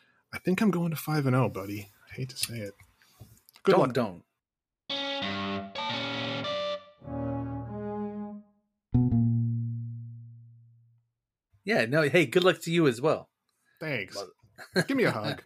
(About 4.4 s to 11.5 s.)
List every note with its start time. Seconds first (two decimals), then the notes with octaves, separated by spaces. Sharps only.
4.90 C#4
5.22 G2
5.76 C#5 A5
5.89 A#2 C#4
6.44 F#2 D5
7.01 D#2 A#2 C#4
7.64 G#3
8.94 B2
9.11 A#2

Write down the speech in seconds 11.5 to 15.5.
Yeah, no, hey, good luck to you as well. Thanks. Give me a hug.